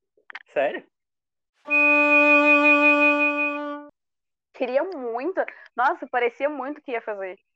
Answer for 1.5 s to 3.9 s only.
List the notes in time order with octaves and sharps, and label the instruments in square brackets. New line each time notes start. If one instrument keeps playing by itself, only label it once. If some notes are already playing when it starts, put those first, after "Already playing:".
[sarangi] D4 [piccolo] D#7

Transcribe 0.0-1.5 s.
Sério?